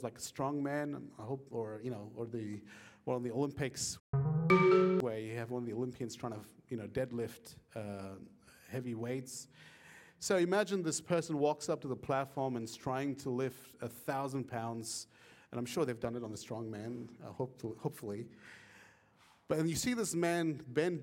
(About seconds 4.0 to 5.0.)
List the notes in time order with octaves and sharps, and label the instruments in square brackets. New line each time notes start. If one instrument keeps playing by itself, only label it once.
[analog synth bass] C#3
D#3
E3
[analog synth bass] F#3 [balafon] F#4
[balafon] G#4